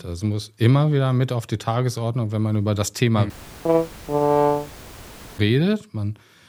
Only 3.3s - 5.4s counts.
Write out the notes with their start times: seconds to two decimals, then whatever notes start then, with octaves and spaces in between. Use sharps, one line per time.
3.65 E3
4.09 D3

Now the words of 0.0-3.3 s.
Also muss immer wieder mit auf die Tagesordnung, wenn man über das Thema mhm.